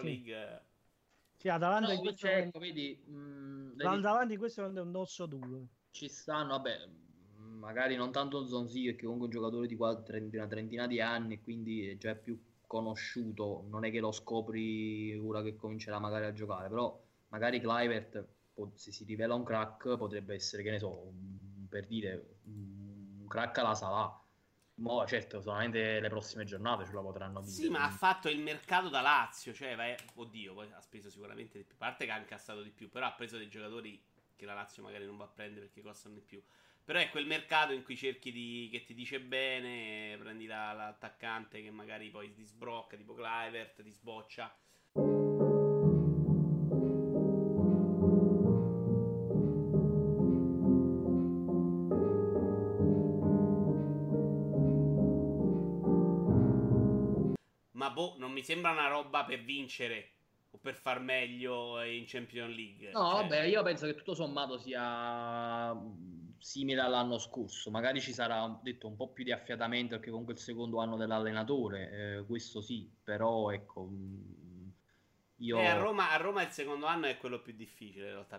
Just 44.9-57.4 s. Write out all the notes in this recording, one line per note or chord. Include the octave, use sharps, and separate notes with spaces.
D3 G#3 D4 G#4 C5
D3 G#3 D4 G#4 C5
D#2 D3 F3
D#2 D3 F3
D#3 G3 C4 D#4 G#4
D#3 G3 C4 D#4 G#4
G2 F3 G#3
G2 F3 G#3
A#2 F3 A#3
A#2 F3 A#3
D#2 D3 G#3 D4 G#4
D#2 D3 G#3 D4 G#4
F2 C3 F3
F2 C3 F3
F3 C4 F4
F3 C4 F4
G#2 G3 A#3 D4 G#4
G#2 G3 A#3 D4 G#4
G2 D#3 G#3 D4
G2 D#3 G#3 D4
D3 G#3 D#4 A#4
D3 G#3 D#4 A#4
D2 D3 G#3 C4 D#4
D2 D3 G#3 C4 D#4
F3 A#3 D4 G4
F3 A#3 D4 G4
C2 A#2 G#3
C2 A#2 G#3
D#3 G3 C4 F4